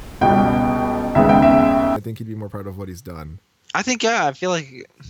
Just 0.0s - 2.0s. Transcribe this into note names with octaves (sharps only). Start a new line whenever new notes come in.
C#2 B2 G3 G5
D#2 C#3 G#3 B3 E5
G5
E5